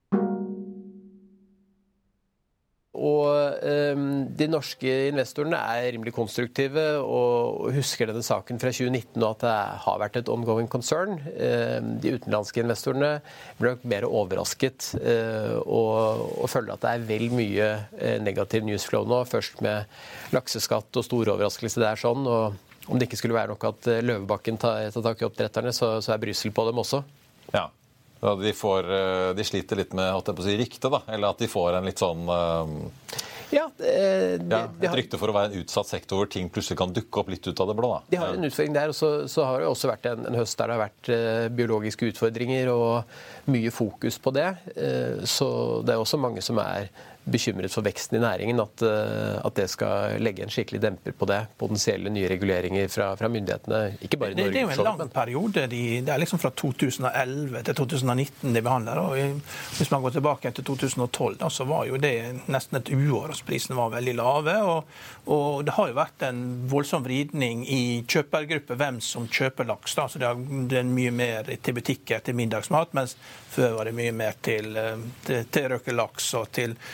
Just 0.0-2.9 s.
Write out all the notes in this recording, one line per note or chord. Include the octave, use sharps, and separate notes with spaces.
G3 G#3 A#3 F#4